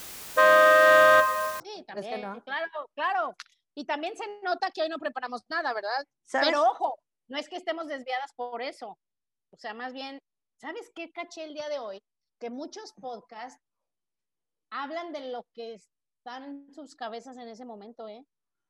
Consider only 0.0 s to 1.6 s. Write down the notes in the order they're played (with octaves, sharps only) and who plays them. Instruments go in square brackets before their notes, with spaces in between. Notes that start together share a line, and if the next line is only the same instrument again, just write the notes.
[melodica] C5 D#5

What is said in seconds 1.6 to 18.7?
Sí, también, claro, claro. Y también se nota que hoy no preparamos nada, ¿verdad? Pero ojo, no es que estemos desviadas por eso. O sea, más bien, ¿sabes qué caché el día de hoy? Que muchos podcasts hablan de lo que están en sus cabezas en ese momento, ¿eh?